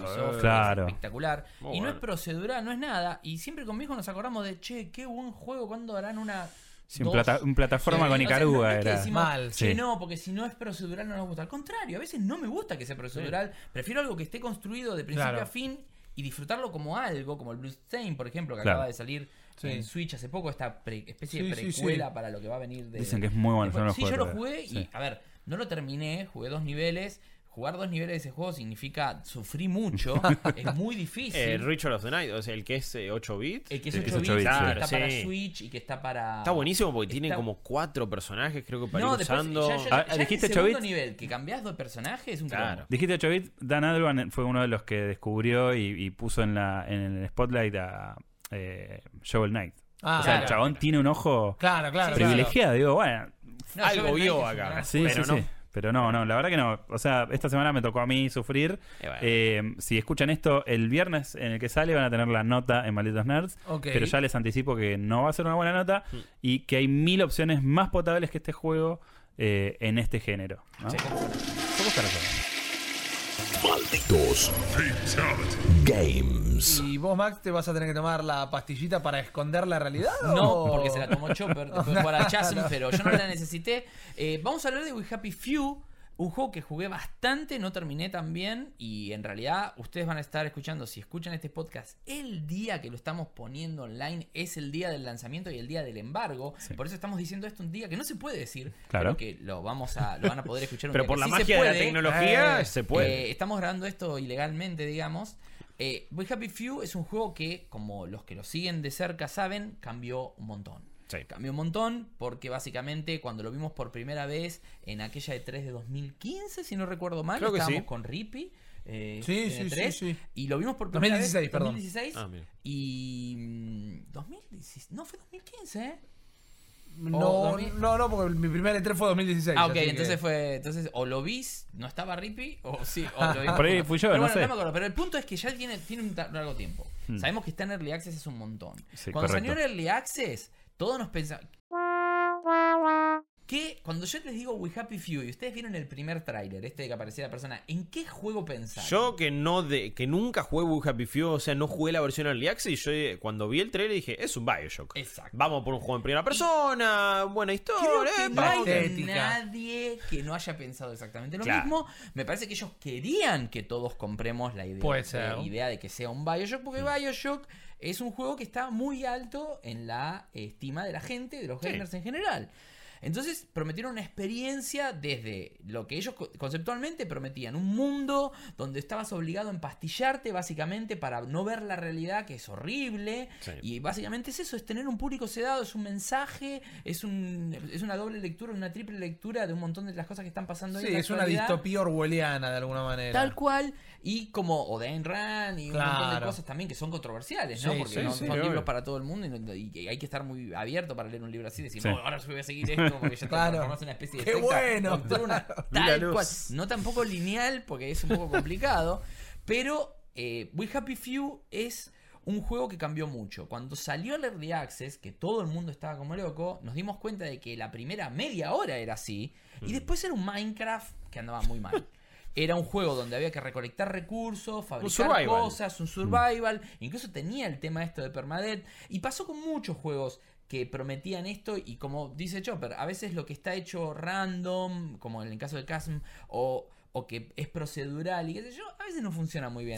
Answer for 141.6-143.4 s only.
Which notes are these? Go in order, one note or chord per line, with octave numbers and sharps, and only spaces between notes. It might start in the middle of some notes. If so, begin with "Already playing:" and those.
F4
E4
D#4